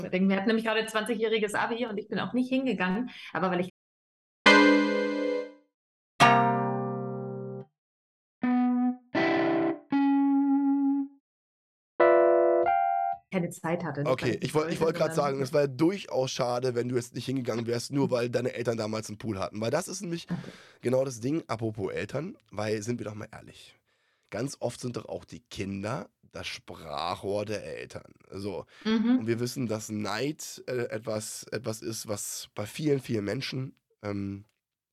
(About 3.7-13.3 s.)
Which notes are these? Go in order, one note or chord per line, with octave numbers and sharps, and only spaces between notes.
G#3 D4 B4 C5 G6 C7
C3 G3 A#3 G5 A#5
B3
D4 E4 G4 E5 F#5
C#4
F4 B4 D5 E5 F5
F5 G5